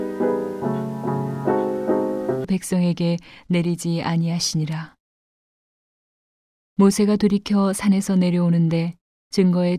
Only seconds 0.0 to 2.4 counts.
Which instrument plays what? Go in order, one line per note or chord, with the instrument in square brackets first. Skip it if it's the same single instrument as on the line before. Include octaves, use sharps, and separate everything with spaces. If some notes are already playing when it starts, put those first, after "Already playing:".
Already playing: [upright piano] G3 B3 D#4 G#4 B4
G3 B3 D#4 G#4 B4
C#3 F#3 A3
C#3 F#3 A3
G#3 C4 D#4 F#4 A4
G#3 C4 D#4 F#4 A4
C3